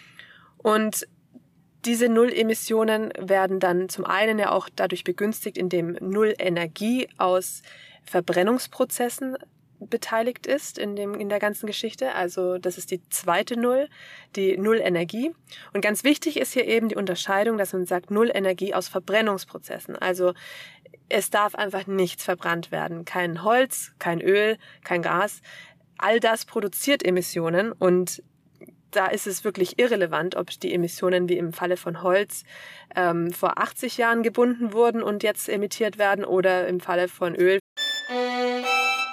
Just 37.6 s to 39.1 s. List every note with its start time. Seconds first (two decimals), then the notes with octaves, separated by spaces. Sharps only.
37.78 A6
38.09 B3 B4
38.64 G5 E6